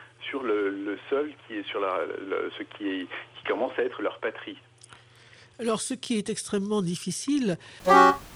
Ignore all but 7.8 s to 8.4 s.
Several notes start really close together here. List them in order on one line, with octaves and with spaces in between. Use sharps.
F#3 G4 C#4 F#4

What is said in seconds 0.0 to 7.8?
sur le, sol qui est sur la, ce qui, commence à être leur patrie. Alors, ce qui est extrêmement difficile,